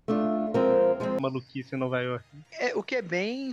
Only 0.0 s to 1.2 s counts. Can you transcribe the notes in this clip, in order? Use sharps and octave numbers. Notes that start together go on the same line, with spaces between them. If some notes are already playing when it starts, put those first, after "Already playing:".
A3 D4 F4
F3 G#3 C4 F4 A#4
F3 G#3 C4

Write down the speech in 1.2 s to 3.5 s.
maluquice em Nova York. É, o que é bem